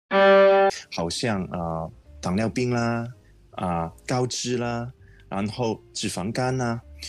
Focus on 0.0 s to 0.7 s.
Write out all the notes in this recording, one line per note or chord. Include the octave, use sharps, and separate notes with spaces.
G3